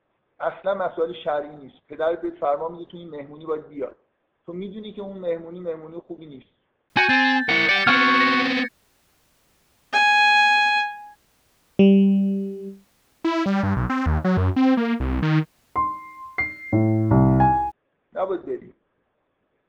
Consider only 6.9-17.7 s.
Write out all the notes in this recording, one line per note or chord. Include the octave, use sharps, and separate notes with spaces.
F#4 G#5 G6
C4 A6
E4 A#4 F#5
G4 D5 C#7
B3 C4 F#4 F#5 F6 G#6 C#7
A#6 C#7
G#5
G3
E4
G3
G2
B1
C4
D#2
F#3
F#2
C4
A#3
C2
D#3
C6
C7
A2
C2
G#5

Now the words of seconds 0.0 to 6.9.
اصلا مسائل شرعی نیست. پدر بهت فرما میده تو این مهمونی باید بیاد. تو می‌دونی که اون مهمونی مهمونی خوبی نیست.